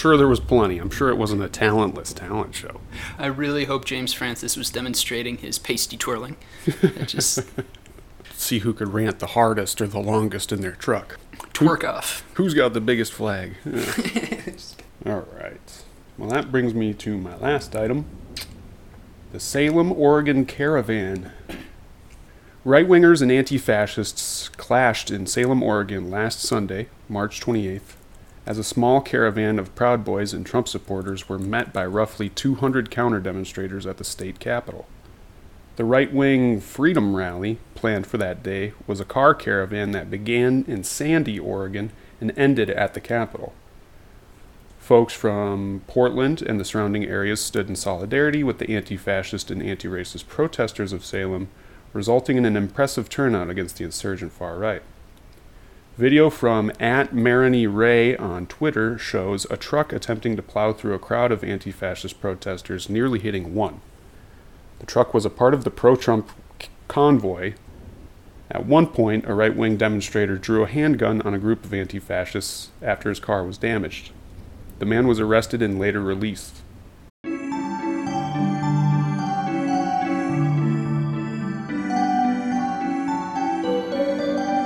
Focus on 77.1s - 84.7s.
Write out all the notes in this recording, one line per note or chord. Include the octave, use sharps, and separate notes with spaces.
C#4 E4
G3 A5
C#4 E4
D3 G5
G3 D4
D3 A5
G3 D4
F#3 G5
C#4 E4
F#5
F#3 G5
C#4 E4
D3
A3 E4
D3
A3 E4
G3
B3 D4
F#5
G3 G5
B3 D4
F#3 G5
C#4 E4
F#3 A5
C#4 E4 G5
G3 B4
B3 D4 C#5
G3 D5
G5
B3 D4